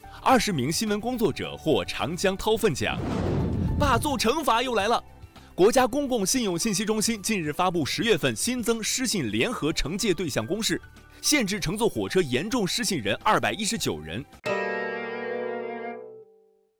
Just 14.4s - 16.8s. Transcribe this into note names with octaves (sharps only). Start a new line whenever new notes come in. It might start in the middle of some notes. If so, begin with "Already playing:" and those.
B2 G3 A#3 A4 D#5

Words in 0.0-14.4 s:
二十名新闻工作者获长江韬奋奖。霸座惩罚又来了，国家公共信用信息中心近日发布十月份新增失信联合惩戒对象公示。限制乘坐火车严重失信人二百一十九人，